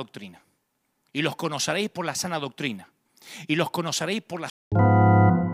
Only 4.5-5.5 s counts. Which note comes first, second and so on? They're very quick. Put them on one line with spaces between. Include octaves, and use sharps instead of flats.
G#2 F3 B3